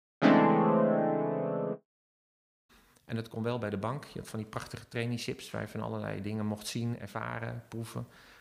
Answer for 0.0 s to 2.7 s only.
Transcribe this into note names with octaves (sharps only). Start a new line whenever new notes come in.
C#3 E3 G#3 A3 C4 D4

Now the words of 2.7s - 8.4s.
En dat kon wel bij de bank. Je had van die prachtige traineeships waar je van allerlei dingen mocht zien, ervaren, proeven.